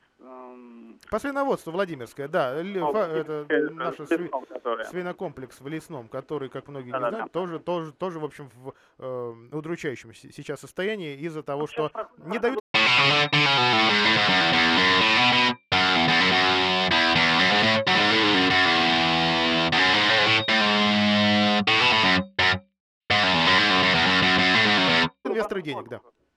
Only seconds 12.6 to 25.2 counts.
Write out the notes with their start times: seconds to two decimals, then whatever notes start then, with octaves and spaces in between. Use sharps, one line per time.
12.75 A2
12.87 B2
12.98 C#3
13.10 D3
13.34 D3
13.46 C#3
13.58 B2
13.73 A2
13.89 G#2
14.05 A2
14.17 G#2
14.29 F#2
14.41 E2
14.53 E2
14.77 F#2
15.01 A2
15.17 B2
15.32 B2
15.73 F#2
15.96 E2
16.08 E2
16.20 F#2
16.32 F#2
16.92 E2
17.15 E2
17.39 F#2
17.51 G#2
17.63 A2
17.87 F#2
17.94 A2
17.99 G#2
18.11 A2
18.23 G#2
18.35 F#2
18.50 F#2
18.66 E2
19.73 E2
19.78 F#2
19.93 G#2
20.09 A2
20.19 G#2
20.25 A2
20.49 A2
20.61 G#2
21.68 A2
21.80 B2
21.92 A2
22.03 F#2
22.40 F#2
23.11 G#2
23.23 F#2
23.34 E2
23.47 F#2
23.59 G#2
23.71 F#2
23.83 F#2
23.94 E2
24.06 F#2
24.22 F#2
24.39 F#2
24.55 A2
24.66 G#2
24.78 F#2
24.89 E2